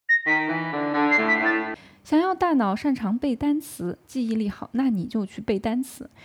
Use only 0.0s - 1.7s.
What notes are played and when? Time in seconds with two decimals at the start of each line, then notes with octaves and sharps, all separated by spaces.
0.09 A#6
0.26 D#3 B6
0.49 E3
0.72 D3
0.94 D3
1.11 C7
1.17 A2
1.28 B6
1.40 A2
1.45 A6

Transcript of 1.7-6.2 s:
想要大脑擅长背单词，记忆力好，那你就去背单词。